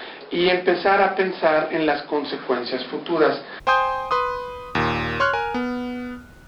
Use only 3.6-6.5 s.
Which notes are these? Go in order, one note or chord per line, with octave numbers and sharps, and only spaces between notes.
C5 G5 G#5 C6 D#6 G6
B4 C6 D#6
D#2 A#2
C#5 C6 C#6 F6 F#6
A#4 G#5
B3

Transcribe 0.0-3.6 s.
y empezar a pensar en las consecuencias futuras.